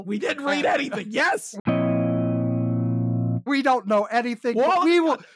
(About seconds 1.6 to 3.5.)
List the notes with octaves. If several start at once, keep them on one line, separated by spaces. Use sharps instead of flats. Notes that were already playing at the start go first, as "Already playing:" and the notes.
A#2 F3 C4 E4 C#5 D#5